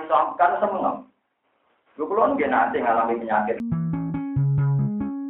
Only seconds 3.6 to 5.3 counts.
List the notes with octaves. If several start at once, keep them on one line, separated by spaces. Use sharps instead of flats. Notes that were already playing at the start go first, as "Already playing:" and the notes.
Already playing: A#3
E3
C#4
C#4
C#3
C#3
G#3
C#4